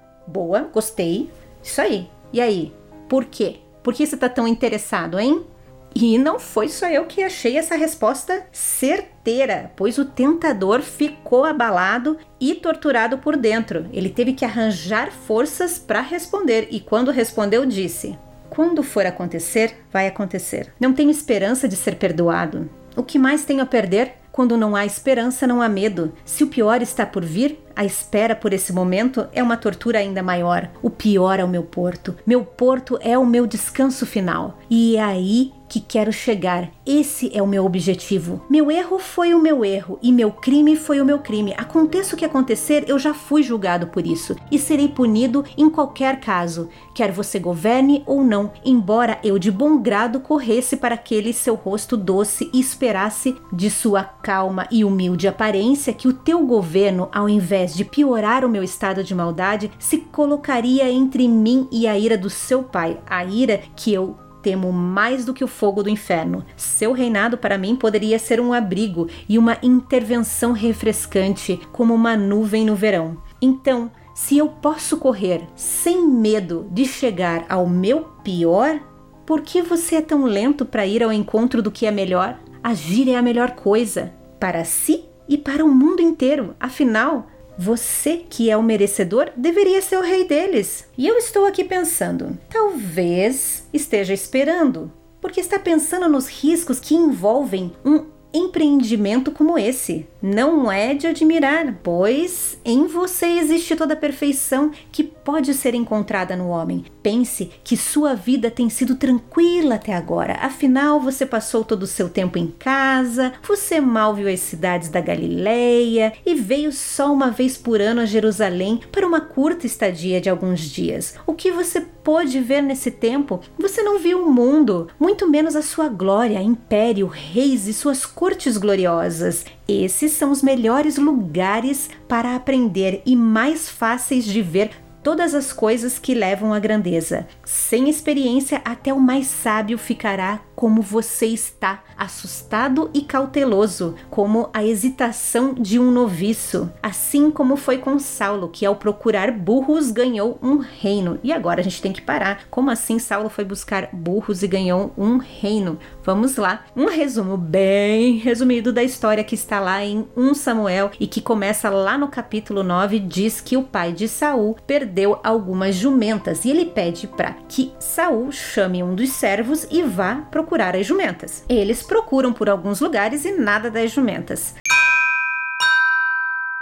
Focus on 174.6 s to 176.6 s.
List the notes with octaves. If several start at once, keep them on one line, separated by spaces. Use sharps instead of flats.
D7
B5 E6 G6 D#7
B5 E6 G6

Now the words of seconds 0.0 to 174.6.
boa, gostei. Isso aí. E aí? Por quê? Por que você está tão interessado, hein? E não foi só eu que achei essa resposta certeira, pois o tentador ficou abalado e torturado por dentro. Ele teve que arranjar forças para responder e, quando respondeu, disse: Quando for acontecer, vai acontecer. Não tenho esperança de ser perdoado. O que mais tenho a perder? Quando não há esperança, não há medo. Se o pior está por vir, a espera por esse momento é uma tortura ainda maior. O pior é o meu porto. Meu porto é o meu descanso final. E é aí que quero chegar. Esse é o meu objetivo. Meu erro foi o meu erro e meu crime foi o meu crime. Aconteça o que acontecer, eu já fui julgado por isso e serei punido em qualquer caso, quer você governe ou não, embora eu de bom grado corresse para aquele seu rosto doce e esperasse de sua calma e humilde aparência que o teu governo, ao invés de piorar o meu estado de maldade, se colocaria entre mim e a ira do seu pai, a ira que eu temo mais do que o fogo do inferno. Seu reinado para mim poderia ser um abrigo e uma intervenção refrescante, como uma nuvem no verão. Então, se eu posso correr sem medo de chegar ao meu pior, por que você é tão lento para ir ao encontro do que é melhor? Agir é a melhor coisa para si e para o mundo inteiro. Afinal, você que é o merecedor deveria ser o rei deles. E eu estou aqui pensando, talvez esteja esperando, porque está pensando nos riscos que envolvem um empreendimento como esse. Não é de admirar, pois em você existe toda a perfeição que pode ser encontrada no homem. Pense que sua vida tem sido tranquila até agora. Afinal, você passou todo o seu tempo em casa, você mal viu as cidades da Galileia e veio só uma vez por ano a Jerusalém para uma curta estadia de alguns dias. O que você pôde ver nesse tempo? Você não viu o mundo, muito menos a sua glória, império, reis e suas cortes gloriosas. Esses são os melhores lugares para aprender e mais fáceis de ver todas as coisas que levam à grandeza. Sem experiência, até o mais sábio ficará como você está, assustado e cauteloso, como a hesitação de um noviço. Assim como foi com Saulo, que ao procurar burros ganhou um reino. E agora a gente tem que parar. Como assim Saulo foi buscar burros e ganhou um reino? Vamos lá. Um resumo bem resumido da história que está lá em 1 Samuel e que começa lá no capítulo 9, diz que o pai de Saul perdeu algumas jumentas e ele pede para que Saul chame um dos servos e vá procurar as jumentas. Eles procuram por alguns lugares e nada das jumentas.